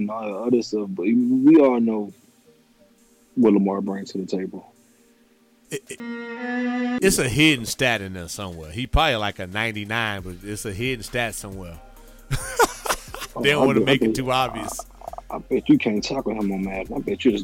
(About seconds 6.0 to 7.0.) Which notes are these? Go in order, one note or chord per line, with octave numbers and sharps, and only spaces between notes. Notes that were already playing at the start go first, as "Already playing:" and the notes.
Already playing: A#3
B3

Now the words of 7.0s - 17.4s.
it's a hidden stat in there somewhere. He probably like a 99, but it's a hidden stat somewhere. they don't oh, I want to bet- I make it bet- too obvious. I bet you can't tackle him on Madden. I bet you there's